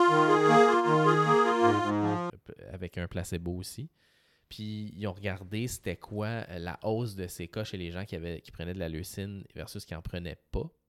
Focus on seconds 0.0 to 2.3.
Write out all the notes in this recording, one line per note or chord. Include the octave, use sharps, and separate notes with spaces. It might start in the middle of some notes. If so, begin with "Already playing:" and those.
Already playing: F4
D#3
G#4
A#3
F4
D#3
G#4
A#3
F4
G#2
G#2
F3